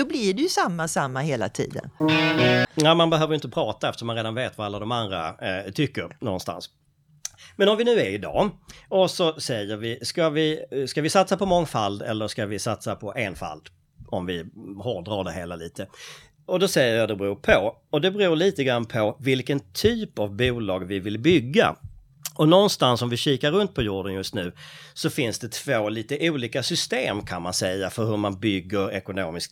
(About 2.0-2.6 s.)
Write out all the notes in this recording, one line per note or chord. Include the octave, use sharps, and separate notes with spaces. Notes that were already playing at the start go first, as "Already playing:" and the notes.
Already playing: D#3
E3
B2 F#3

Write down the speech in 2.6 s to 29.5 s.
Ja, man behöver inte prata eftersom man redan vet vad alla de andra eh, tycker någonstans. Men om vi nu är idag och så säger vi, ska vi, ska vi satsa på mångfald eller ska vi satsa på enfald? Om vi hårdrar det hela lite. Och då säger jag det beror på. Och det beror lite grann på vilken typ av bolag vi vill bygga. Och någonstans om vi kikar runt på jorden just nu så finns det två lite olika system kan man säga för hur man bygger ekonomisk